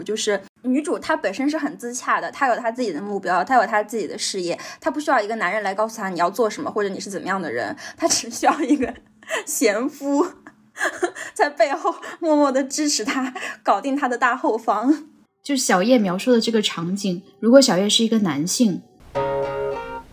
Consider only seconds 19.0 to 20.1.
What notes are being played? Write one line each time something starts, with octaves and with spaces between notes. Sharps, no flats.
C#3 G#3 D#4 A#4
C#3 G#3 D#4 A#4
C4 G4 A#4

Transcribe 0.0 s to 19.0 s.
就是女主她本身是很自洽的，她有她自己的目标，她有她自己的事业，她不需要一个男人来告诉她你要做什么或者你是怎么样的人，她只需要一个贤夫在背后默默的支持她，搞定她的大后方。就是小叶描述的这个场景，如果小叶是一个男性。